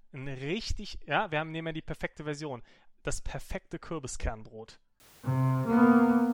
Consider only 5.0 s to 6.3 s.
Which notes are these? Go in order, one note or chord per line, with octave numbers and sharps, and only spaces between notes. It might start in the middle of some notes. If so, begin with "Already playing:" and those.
C3
A#3 B3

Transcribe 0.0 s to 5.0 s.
Ein richtig, ja, wir haben nehmen ja die perfekte Version. Das perfekte Kürbiskernbrot.